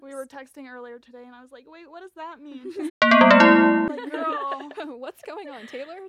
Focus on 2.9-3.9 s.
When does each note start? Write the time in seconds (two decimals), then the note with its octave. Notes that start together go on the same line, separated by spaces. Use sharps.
3.02 A#3
3.11 B3
3.21 G3
3.31 A3
3.40 E4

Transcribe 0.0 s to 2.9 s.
We were texting earlier today, and I was like, "Wait, what does that mean?" She's